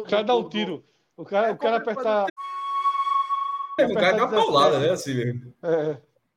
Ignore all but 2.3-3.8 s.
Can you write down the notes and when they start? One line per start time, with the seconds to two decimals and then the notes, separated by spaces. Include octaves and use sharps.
2.37 C#6